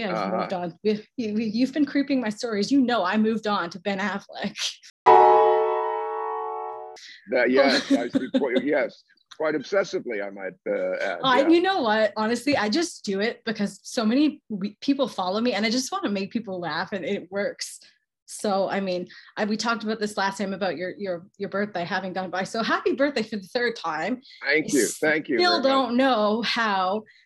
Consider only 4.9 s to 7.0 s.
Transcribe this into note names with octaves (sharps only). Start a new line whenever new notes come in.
F#4 A4 D#5 G#5 A#5 B5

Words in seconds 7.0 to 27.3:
That, yes, I quite- yes, quite obsessively, I might uh, add. I, yeah. you know what? Honestly, I just do it because so many we, people follow me, and I just want to make people laugh, and it works. So, I mean, I, we talked about this last time about your your your birthday having gone by. So, happy birthday for the third time. Thank you, thank you. Still don't know how